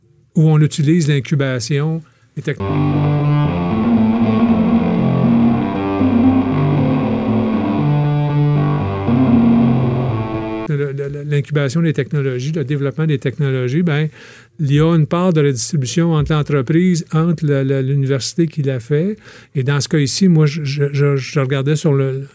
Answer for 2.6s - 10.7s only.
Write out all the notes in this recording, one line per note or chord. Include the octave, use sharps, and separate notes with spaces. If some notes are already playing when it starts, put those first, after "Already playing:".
Already playing: G2
D3
D3
D3
F2
A2 A3
A#3
A2 A3
A#3
A2 A3
A#3
F2
A3
A#3
F2
A3
C3
G2 A#3
G2
G2
G2 C4
A#3
G2 C4
D3
D4
A2 C4
A2
A2
G2
D3
D3
D3
G2
G2
C3 A#3
C4
F2 A#3
C3
A2
A2
A2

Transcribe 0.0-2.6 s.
où on utilise l'incubation,